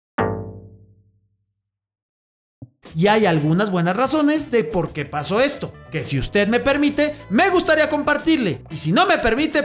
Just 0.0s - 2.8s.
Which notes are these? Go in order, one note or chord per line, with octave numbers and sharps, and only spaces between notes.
A1 G2 A#3 B3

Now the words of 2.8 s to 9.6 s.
Y hay algunas buenas razones de por qué pasó esto, que si usted me permite, me gustaría compartirle. Y si no me permite,